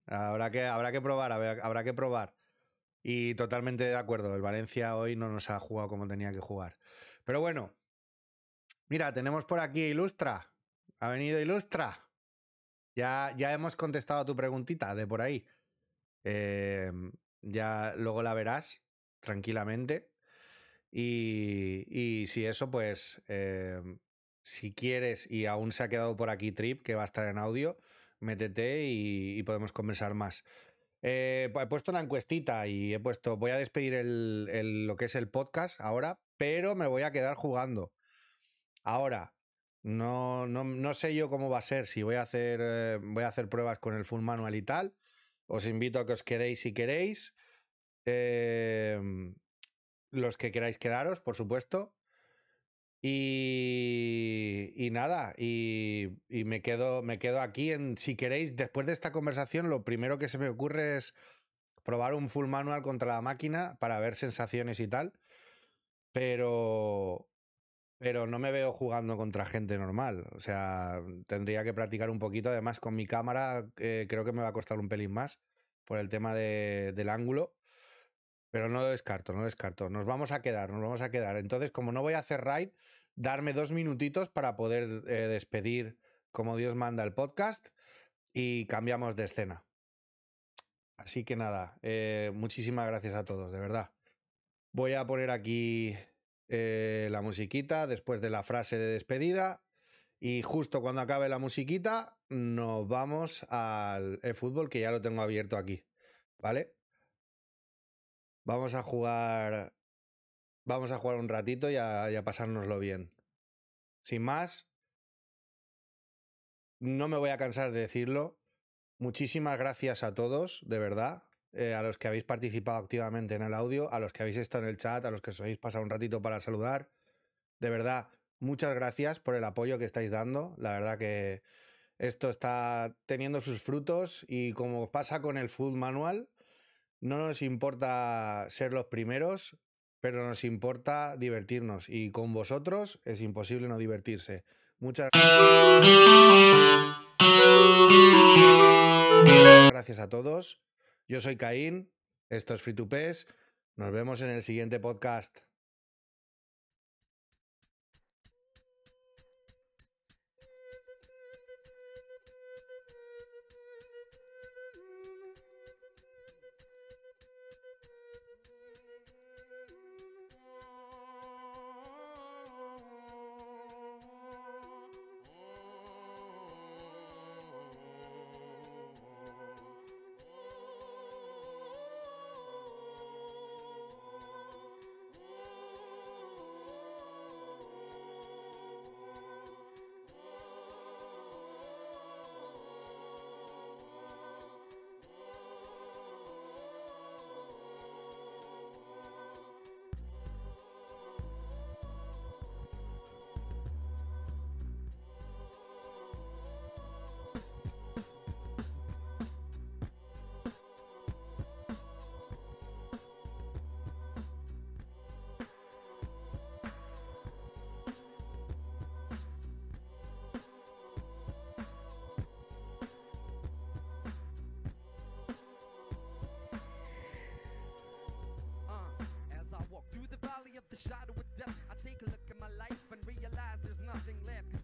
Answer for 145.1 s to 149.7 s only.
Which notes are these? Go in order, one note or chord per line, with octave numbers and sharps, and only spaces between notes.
E3
G4
F#4
G3 G4
A3
G3
D3
F#3
B4
G4
F#4
G3 F#4
F#3 E4
E3 F#4
G4
A4
C#3 B4
C#5